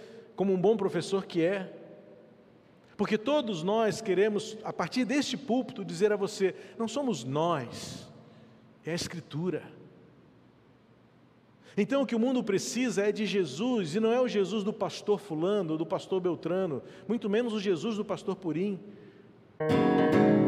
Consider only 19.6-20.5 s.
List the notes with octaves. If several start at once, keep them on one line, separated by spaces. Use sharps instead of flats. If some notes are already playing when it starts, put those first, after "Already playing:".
Already playing: D#3
D#2 C#3 F#3 B3
D#3
E2 B2 F#3 G#3 C#4 E4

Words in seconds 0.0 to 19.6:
como um bom professor que é. Porque todos nós queremos, a partir deste púlpito, dizer a você: não somos nós, é a Escritura. Então o que o mundo precisa é de Jesus, e não é o Jesus do pastor Fulano, do pastor Beltrano, muito menos o Jesus do pastor Purim.